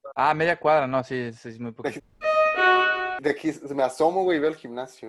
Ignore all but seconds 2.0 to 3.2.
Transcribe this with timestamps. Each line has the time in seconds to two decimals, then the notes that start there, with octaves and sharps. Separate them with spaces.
2.22 D#5
2.56 F#4